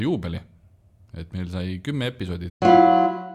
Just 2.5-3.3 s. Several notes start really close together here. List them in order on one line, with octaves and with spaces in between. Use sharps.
F#3 F4 E4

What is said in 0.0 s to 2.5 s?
juubeli. et meil sai kümme episoodi